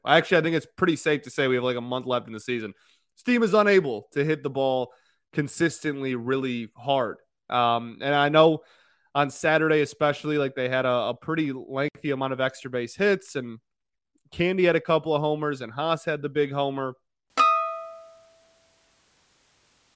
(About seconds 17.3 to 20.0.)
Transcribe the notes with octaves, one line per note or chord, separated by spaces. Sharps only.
E5 D#6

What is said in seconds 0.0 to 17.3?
Actually, I think it's pretty safe to say we have like a month left in the season. This team is unable to hit the ball consistently really hard. Um, and I know on Saturday, especially, like they had a, a, pretty lengthy amount of extra base hits, and Candy had a couple of homers, and Haase had the big homer,